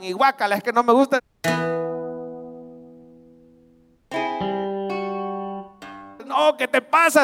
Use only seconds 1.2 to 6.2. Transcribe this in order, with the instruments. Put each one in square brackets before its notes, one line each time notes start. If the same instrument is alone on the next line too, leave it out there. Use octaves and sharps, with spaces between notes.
[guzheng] E3 B3
[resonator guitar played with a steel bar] C4 E4 G#4
[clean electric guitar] G3
[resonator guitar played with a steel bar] F#4
G2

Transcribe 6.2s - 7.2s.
No, ¿qué te pasa?